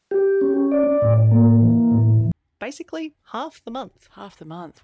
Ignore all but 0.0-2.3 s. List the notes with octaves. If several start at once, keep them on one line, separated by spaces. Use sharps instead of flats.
G4
C#4
D5
A2
A#3
E3
A2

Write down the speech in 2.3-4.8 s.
basically half the month Half the month.